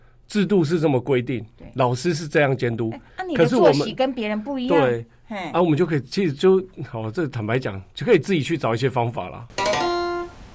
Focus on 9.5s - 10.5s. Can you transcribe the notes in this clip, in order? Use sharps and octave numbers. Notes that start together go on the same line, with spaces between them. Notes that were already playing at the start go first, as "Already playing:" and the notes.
G3
G#3
D3
F4